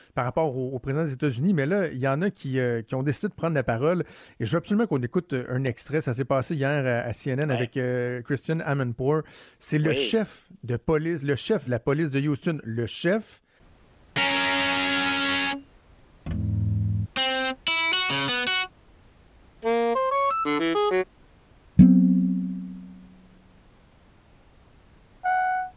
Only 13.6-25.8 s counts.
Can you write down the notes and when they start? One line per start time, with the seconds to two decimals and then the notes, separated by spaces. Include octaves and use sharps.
14.18 C#4 A#4
16.26 E2 G#2
17.17 C4
17.68 E4
17.93 F#4
18.10 C#3
18.29 B3
18.48 F#4
19.65 A#3
19.95 C5
20.11 C#5
20.30 E6
20.45 D3
20.59 E3
20.75 G#4
20.91 F#3
21.79 F#3 B3 C4
25.25 F#5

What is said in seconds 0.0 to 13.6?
par rapport au, au président des États-Unis. Mais là, il y en a qui, euh, qui ont décidé de prendre la parole et je veux absolument qu'on écoute un extrait. Ça s'est passé hier à, à CNN Ouais. avec euh, Christian Amanpour. C'est le chef de police, le chef de la police de Houston, le chef